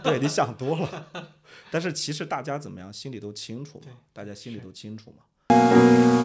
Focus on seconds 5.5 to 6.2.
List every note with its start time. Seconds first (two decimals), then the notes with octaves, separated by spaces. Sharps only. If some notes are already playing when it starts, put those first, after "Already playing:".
Already playing: B2 F#3 A#3 F5 G#5
5.71 B2 F#3 A#3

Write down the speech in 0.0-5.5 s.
对，你想多了。但是其实大家怎么样，心里都清楚嘛对，大家心里都清楚嘛。